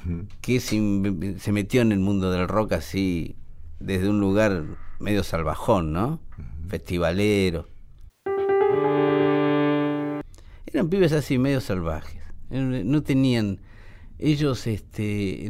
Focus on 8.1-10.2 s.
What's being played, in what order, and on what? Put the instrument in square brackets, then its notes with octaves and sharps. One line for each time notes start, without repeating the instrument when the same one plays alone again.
[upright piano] G4
G4
G4
G#4
[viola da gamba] D3 [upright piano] G4
[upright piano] G#4
G4
G4
G4